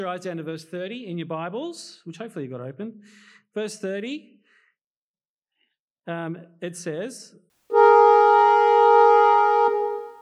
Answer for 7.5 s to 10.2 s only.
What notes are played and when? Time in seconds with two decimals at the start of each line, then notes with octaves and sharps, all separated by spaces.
7.73 G#4 A#4